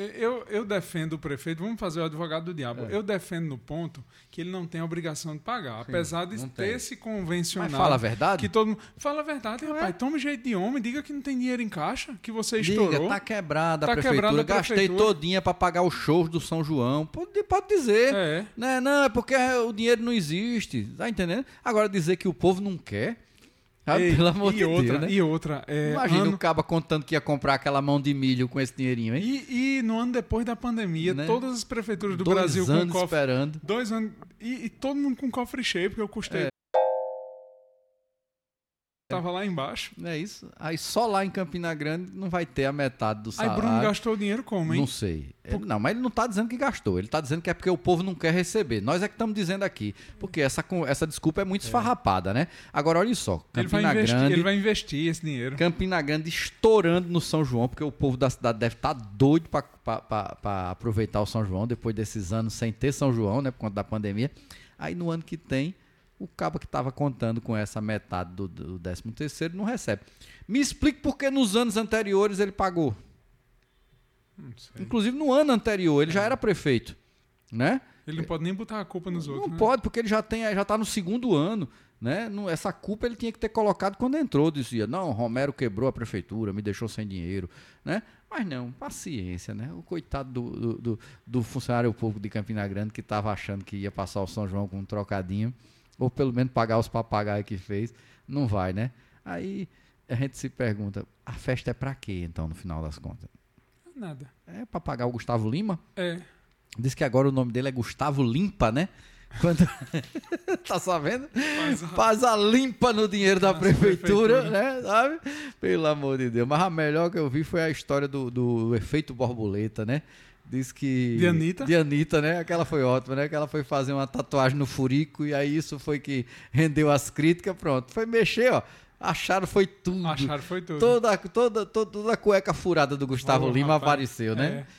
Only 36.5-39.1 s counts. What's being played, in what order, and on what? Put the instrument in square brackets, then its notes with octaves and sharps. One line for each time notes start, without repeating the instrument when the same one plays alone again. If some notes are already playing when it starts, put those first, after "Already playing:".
[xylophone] C5 D#5 E5 F#5 G#5 A5